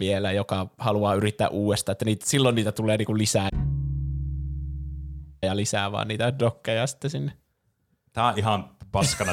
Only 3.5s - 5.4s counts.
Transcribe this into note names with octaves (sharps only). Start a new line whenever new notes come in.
C#2 D#3